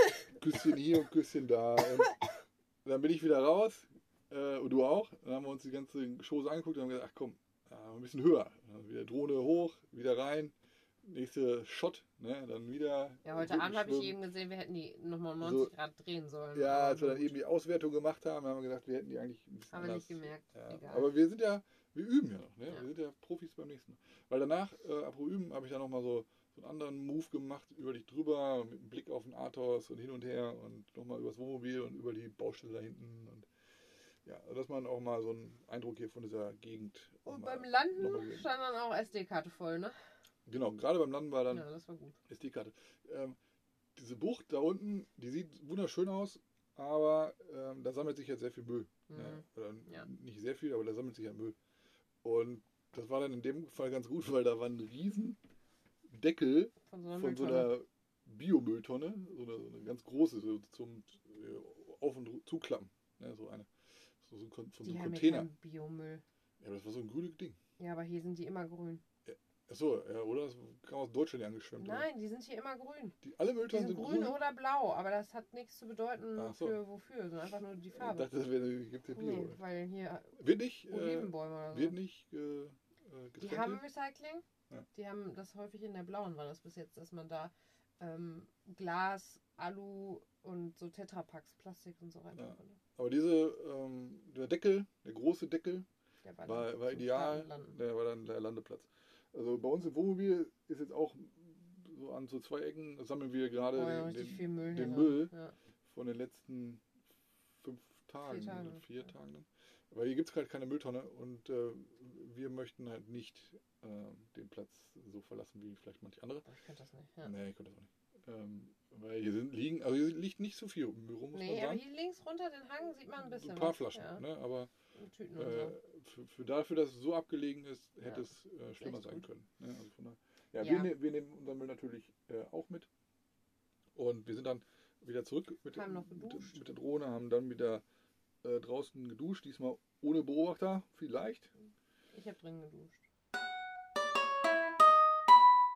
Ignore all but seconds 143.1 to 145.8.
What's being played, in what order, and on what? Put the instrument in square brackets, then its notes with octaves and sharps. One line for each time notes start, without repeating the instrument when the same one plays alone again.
[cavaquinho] F#5
D5
C#5
E4
D#5
B5